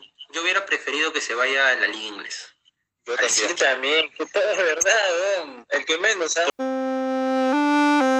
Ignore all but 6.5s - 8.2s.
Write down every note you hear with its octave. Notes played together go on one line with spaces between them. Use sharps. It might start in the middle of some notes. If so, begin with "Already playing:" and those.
C4
D4
C4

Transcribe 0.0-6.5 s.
yo hubiera preferido que se vaya a la liga inglesa. Yo también. Sí, también, que todo es verdad, el que menos, ¿sabes?